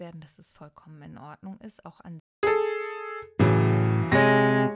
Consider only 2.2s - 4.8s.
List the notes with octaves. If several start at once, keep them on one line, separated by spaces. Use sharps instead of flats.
G#4 A4
A2 C#3 E3 F#3
C3 G#3 C#5 A#6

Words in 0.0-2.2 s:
werden, dass es vollkommen in Ordnung ist, auch an